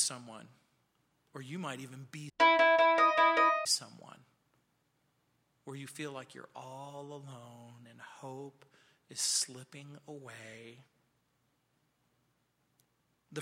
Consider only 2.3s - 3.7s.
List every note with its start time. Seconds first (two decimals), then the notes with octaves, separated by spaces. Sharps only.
2.40 E4
2.59 E4
2.79 E4
2.98 D#5
3.17 E4
3.37 D#5